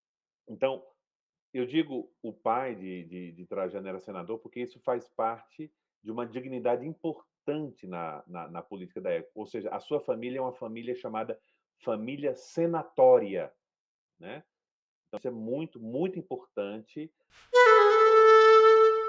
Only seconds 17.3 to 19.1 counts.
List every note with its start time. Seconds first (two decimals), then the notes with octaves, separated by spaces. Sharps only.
17.53 B4
17.66 A4
17.78 G#4
17.91 A4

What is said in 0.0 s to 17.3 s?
então eu digo o pai de, de, de, Trajano era senador porque isso faz parte de uma dignidade importante na, na, na, política da época. Ou seja, a sua família é uma família chamada família senatória. Né? Então, isso é muito, muito importante